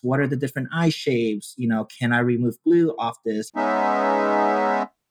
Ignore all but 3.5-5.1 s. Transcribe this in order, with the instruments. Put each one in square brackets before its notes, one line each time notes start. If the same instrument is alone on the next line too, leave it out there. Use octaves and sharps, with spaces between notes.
[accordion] G#3 B3 C#4 D#4 E5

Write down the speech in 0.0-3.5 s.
What are the different eye shapes? You know, can I remove glue off this?